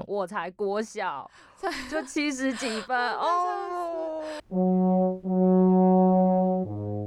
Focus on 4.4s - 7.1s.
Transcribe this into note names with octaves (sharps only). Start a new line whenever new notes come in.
F#3
F#3
G#2